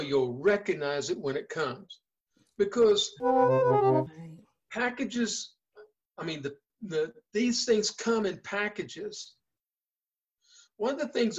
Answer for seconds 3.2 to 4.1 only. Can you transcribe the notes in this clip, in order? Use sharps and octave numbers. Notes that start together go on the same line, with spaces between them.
C4 B4
B4
C3
C5
C3 B4
G#4
C3 G4
D#4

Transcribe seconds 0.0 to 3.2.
you'll recognize it when it comes. Because